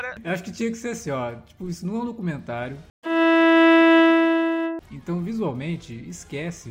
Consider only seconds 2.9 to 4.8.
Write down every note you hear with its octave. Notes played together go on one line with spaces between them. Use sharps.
E4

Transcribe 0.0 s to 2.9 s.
eu acho que tinha que ser assim, ó. Tipo, isso não é um documentário.